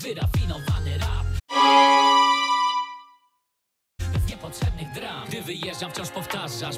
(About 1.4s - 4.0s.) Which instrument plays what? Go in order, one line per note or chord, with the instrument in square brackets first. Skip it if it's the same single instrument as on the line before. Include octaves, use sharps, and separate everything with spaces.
[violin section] C#4 G#4 B5 D6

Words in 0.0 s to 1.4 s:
Wyrafinowany rap,